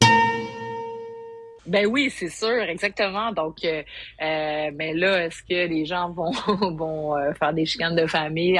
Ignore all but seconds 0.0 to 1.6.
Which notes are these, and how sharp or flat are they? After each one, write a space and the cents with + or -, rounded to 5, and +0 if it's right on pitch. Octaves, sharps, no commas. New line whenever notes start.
A#4 -25